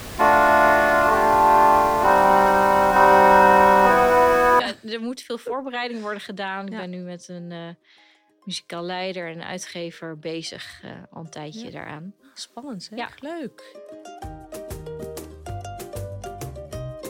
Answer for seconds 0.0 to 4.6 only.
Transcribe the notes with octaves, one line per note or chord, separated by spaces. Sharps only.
A3 D4 F4 F#4
A3 D4 F4 G4
G3 C4 D#4 F#4
G3 C4 D#4
B3 E4